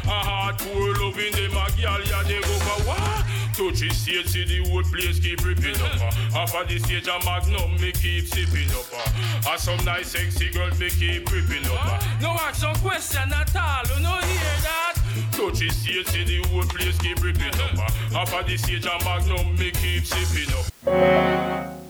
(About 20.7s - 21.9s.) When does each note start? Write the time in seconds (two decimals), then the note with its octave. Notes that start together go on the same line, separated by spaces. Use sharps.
20.86 D#2 C#3 F#3 C4 F#4 C#5
21.01 C#5
21.16 D#5